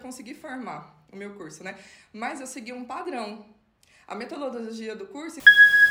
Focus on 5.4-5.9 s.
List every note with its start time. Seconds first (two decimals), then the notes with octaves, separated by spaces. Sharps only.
5.47 G#6